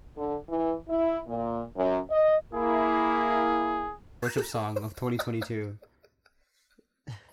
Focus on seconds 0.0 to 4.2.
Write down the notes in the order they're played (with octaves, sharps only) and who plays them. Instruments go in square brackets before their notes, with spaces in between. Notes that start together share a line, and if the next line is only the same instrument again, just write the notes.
[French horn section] D3
E3
E4
A#2
F#2
D#5
[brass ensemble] A#3 E4 [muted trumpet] G#4